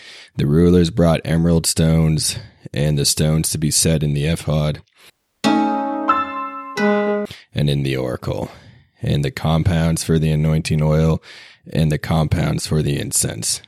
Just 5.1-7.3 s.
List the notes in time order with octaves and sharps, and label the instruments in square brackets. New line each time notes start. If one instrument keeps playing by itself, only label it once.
[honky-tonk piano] A3 D#4 [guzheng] C#4
[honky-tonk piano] C6 E6 A6
[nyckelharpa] G#3 [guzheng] B4